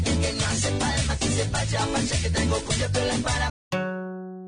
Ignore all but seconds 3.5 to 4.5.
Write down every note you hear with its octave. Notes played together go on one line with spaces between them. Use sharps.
F#3